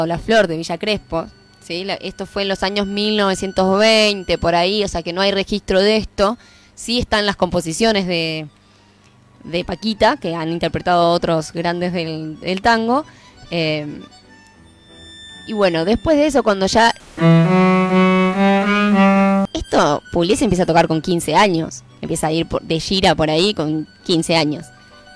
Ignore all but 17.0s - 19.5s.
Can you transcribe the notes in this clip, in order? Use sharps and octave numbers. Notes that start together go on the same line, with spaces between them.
E3
F#3
F#3
G3
G#3
G3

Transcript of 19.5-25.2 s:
Esto, Pugliese empieza a tocar con 15 años. Empieza a ir por- de gira por ahí con 15 años.